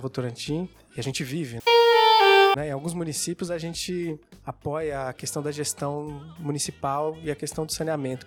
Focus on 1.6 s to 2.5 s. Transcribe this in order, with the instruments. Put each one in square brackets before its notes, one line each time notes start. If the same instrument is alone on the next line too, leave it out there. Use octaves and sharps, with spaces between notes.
[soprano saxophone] A#4
A4
G4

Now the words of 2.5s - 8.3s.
né? Em alguns municípios a gente apoia a questão da gestão municipal e a questão do saneamento,